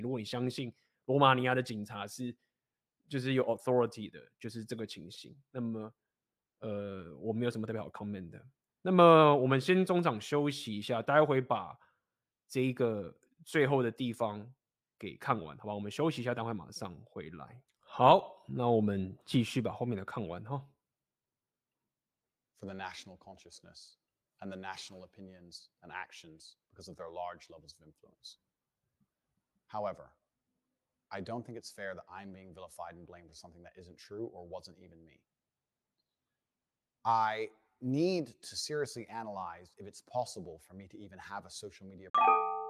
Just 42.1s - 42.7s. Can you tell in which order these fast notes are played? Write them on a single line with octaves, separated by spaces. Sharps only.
D6 F5 A5 G5 A4